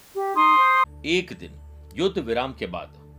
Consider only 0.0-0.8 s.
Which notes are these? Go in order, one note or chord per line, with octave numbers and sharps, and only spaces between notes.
G4
D#4 C6 D#6
C5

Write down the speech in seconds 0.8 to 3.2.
एक दिन युद्ध विराम के बाद